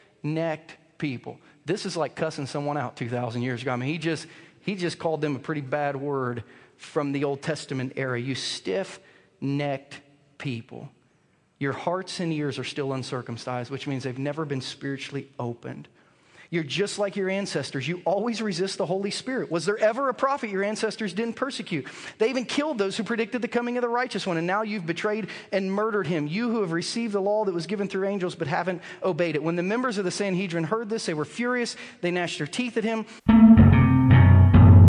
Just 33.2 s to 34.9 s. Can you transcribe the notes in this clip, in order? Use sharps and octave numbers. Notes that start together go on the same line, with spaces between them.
A3 A#3
F#1 F#2
C3
F#2 B2
F#2 A2 E3 B3